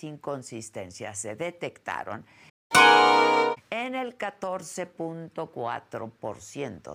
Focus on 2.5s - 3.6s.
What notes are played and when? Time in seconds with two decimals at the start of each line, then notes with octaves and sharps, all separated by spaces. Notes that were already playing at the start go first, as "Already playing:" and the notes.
2.75 C#3 B3 D#4 A#4 F#5 G#5 C6 D6